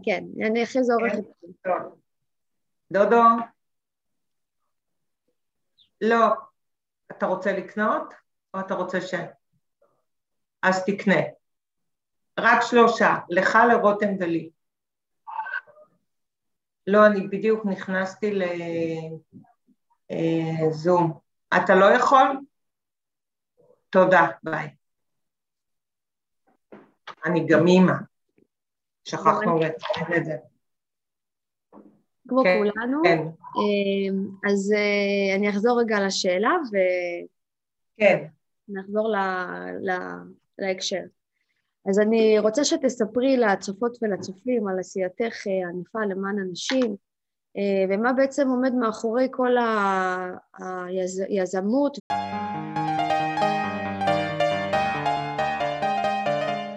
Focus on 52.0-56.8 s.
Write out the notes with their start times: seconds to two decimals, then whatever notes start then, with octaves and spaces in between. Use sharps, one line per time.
52.10 G2 F5 G#5
52.32 G#3
52.54 D#3
52.76 D#3 G#5
52.88 G5
52.98 D#3 F5
53.10 D#5 G5
53.20 D#3
53.37 G#5
53.41 G#3 D#5 G5
53.64 G2
53.85 G2
54.01 G5
54.07 D#3 D5 F5
54.29 D#3
54.40 D5 F5
54.51 G2
54.73 D2 D#5 G5
54.95 D3
55.06 F5 G#5
55.17 D3
55.38 D2 D#5 G5
55.60 D3 D5 F5
55.82 G#3 D#5 G5
55.98 F5
56.04 G#3 D#5 G5
56.26 D3 D5 F5
56.41 D#5
56.48 G#3 D5 F5